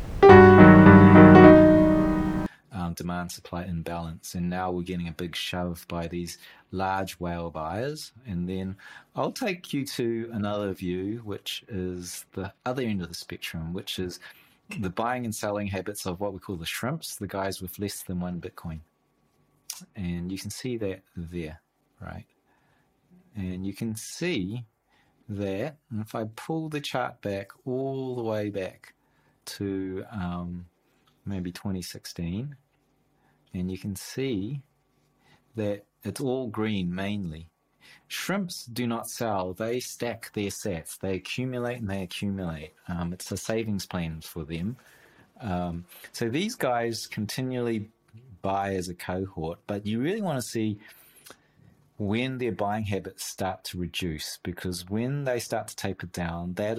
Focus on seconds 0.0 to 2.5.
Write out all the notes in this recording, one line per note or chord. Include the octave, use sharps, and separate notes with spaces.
G4
G2 F#4
D#3 F#3
G2
D#3 F#3
F#4
D#4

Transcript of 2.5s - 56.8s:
um, demand supply imbalance. And now we're getting a big shove by these large whale buyers. And then I'll take you to another view, which is the other end of the spectrum, which is the buying and selling habits of what we call the shrimps, the guys with less than one Bitcoin. And you can see that there, right? And you can see that if I pull the chart back all the way back to um, maybe 2016, and you can see that it's all green mainly. Shrimps do not sell, they stack their sets, they accumulate and they accumulate. Um, it's a savings plan for them. Um, so these guys continually buy as a cohort, but you really want to see when their buying habits start to reduce because when they start to taper down, that